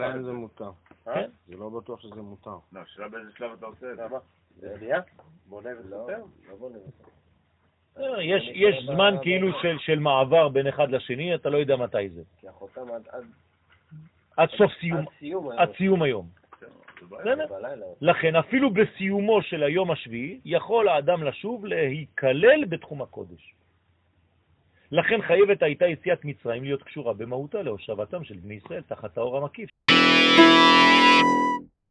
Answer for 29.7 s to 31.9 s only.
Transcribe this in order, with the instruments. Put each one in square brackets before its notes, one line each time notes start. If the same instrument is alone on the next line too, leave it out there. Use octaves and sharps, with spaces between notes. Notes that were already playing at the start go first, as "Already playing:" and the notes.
[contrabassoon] E1 [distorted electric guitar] E3
[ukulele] E4 [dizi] B5